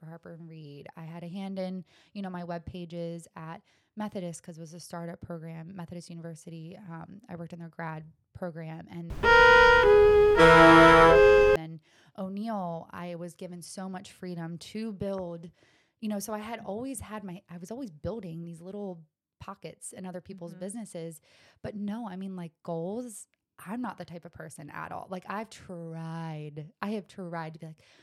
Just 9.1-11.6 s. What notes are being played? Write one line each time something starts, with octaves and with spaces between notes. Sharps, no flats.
A#4 B4
G#4
E3 E4 A#4
G#4 C5